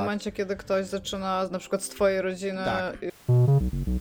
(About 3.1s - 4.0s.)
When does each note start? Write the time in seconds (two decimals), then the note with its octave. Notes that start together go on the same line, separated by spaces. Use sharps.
3.28 B2
3.47 C#3
3.60 B1
3.72 F#1
3.86 B1